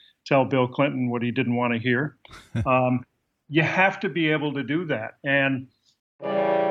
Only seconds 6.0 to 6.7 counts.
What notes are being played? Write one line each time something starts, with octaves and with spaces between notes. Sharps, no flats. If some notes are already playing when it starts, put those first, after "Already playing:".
C#3 E3 G3 D5